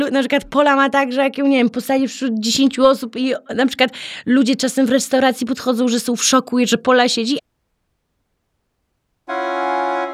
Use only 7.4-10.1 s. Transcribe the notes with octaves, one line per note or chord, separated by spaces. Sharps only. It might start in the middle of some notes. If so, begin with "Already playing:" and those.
C#4 E4 F4 F#5 G#5